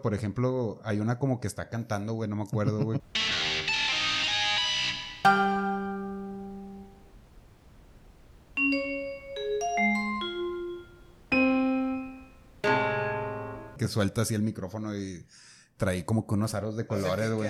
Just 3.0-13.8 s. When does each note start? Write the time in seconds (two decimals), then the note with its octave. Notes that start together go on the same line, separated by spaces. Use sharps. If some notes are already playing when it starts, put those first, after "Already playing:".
3.16 F#2 A3
3.32 D#2
3.69 C#4 A5
3.88 C4 D#4
4.24 D#4 G#5
4.58 B1 B5
5.25 G3 G5
8.57 C#4
8.72 C#5
9.36 G#4
9.61 F5
9.77 G#3
9.95 C6
10.21 F4
11.32 C4 D#7
12.64 A2 C3 G#3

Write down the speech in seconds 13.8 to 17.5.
que suelta así el micrófono y trae como que unos aros de O sea, colores, que- güey.